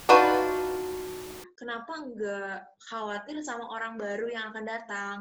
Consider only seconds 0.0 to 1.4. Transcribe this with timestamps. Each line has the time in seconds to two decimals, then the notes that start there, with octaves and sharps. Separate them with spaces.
0.09 D4 D#4 F4 F#4 B4